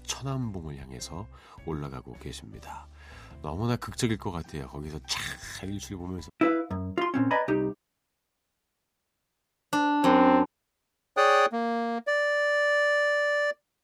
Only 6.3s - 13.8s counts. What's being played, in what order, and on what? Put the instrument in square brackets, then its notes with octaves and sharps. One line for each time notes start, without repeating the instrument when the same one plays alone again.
[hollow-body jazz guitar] E4 B4 F5
F#2
F4 C6
A#2 C4 C#4
B4 D5 D#5 G#5 A#5 B5
C2 D#4 G4
[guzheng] D4
[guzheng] F#2 [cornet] C4
[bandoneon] G#4 C#5 D5 G5 D#6 F#6
A#3
D5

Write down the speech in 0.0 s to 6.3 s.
천안봉을 향해서 올라가고 계십니다. 너무나 극적일 것 같아요. 거기서 촥 일출 보면서